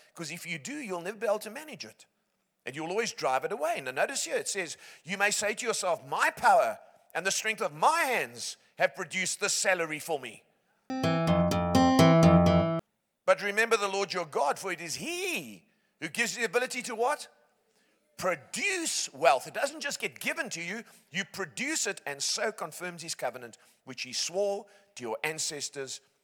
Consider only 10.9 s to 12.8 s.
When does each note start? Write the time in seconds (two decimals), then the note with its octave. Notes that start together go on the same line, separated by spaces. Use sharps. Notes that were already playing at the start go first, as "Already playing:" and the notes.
Already playing: C4
11.03 E3
11.27 F2
11.51 F2
11.75 C4
11.99 E3
12.23 F2
12.46 E3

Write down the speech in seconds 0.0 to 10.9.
Because if you do, you'll never be able to manage it. And you'll always drive it away. Now, notice here it says, You may say to yourself, My power and the strength of my hands have produced this salary for me.